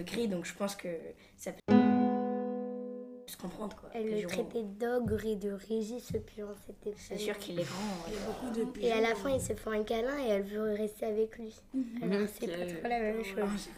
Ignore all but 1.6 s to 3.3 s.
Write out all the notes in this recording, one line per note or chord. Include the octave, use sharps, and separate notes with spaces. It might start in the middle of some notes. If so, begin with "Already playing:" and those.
G#3 B3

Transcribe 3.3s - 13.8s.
se comprendre quoi. Elle le traitait d'ogre et de régis, ce pion. C'était C'est sûr qu'il est grand. Il y a beaucoup de Et à la fin, ils se font un câlin et elle veut rester avec lui. Alors, c'est pas trop la même chose. euh, c'est